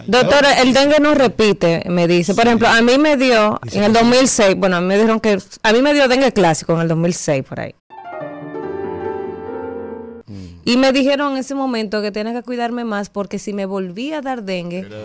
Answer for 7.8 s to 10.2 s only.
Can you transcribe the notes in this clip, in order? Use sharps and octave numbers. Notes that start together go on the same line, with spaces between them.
A5
G5
F5
D#5
D3 D5
D3
A4
F2 G4
F2
G4
F2 A4
F2
C4 A#4
A4
A#4
A3
D#2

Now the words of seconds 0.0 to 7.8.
Doctor, el dengue no repite, me dice. Por ejemplo, a mí me dio en el 2006, bueno, a mí me dijeron que, a mí me dio dengue clásico en el 2006 por ahí.